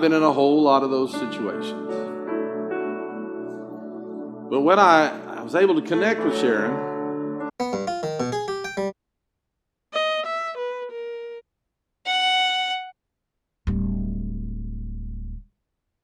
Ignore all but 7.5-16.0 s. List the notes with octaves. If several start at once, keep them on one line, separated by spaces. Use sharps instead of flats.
B3
G2
F4
D#3
B2
G#4
G4
G5
G3
D#5
E5
B4
A#4
F#5
D1 G3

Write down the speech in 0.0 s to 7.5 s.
been in a whole lot of those situations. But when I, I was able to connect with Sharon,